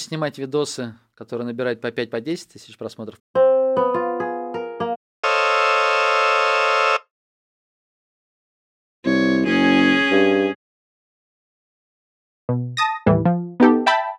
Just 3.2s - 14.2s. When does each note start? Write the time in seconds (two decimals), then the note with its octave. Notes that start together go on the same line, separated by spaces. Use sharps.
3.35 C4
3.77 B3
3.94 F4
4.20 G#4
4.54 A#4
4.80 A#3
5.24 A4 C5 C#5 D#5 F5 E6
9.05 C2 C#5
9.46 F#1 C#4 G#4
10.11 G2
12.49 B2
12.77 A5 D#6 A#6
13.06 D#2 A2 E3 G3
13.25 F3
13.60 B3 D#4 G4 A4
13.86 E5 G5 A5 B5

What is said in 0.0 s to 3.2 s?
снимать видосы, которые набирают по 5-10 по 10 тысяч просмотров?